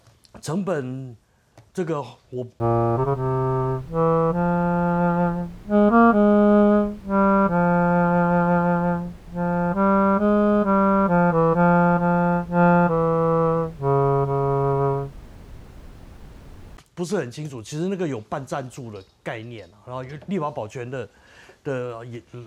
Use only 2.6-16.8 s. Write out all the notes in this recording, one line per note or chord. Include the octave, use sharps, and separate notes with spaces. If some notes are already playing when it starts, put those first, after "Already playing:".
Already playing: A#2
C3
C#3
C3
E3
F3
G#3
A#3
G#3
G3
F3
F3
G3
G#3
G3
F3
E3
F3
F3
F3
E3
C#3
C#3